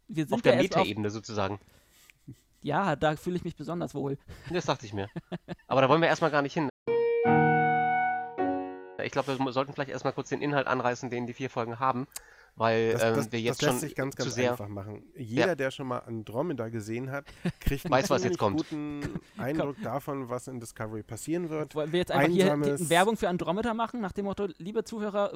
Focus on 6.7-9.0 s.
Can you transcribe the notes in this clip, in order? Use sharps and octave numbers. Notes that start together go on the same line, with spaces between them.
A#4
A#2 D#3 F#5
C#4 F#4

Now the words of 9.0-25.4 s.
Ich glaube, wir sollten vielleicht erstmal kurz den Inhalt anreißen, den die vier Folgen haben. Weil das, das, ähm, wir jetzt das lässt sich ganz, ganz sehr einfach machen. Jeder, ja. der schon mal Andromeda gesehen hat, kriegt einen Weiß, was jetzt kommt. guten Eindruck davon, was in Discovery passieren wird. Wollen wir jetzt einfach Einsames hier Werbung für Andromeda machen, nach dem Motto, liebe Zuhörer,